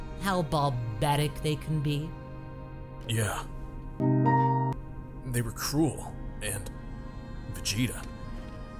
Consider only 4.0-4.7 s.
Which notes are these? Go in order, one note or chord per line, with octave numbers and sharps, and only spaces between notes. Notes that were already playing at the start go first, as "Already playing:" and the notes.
Already playing: C3 G#3 D#4
A#3 A#5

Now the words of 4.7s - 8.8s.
They were cruel, and Vegeta.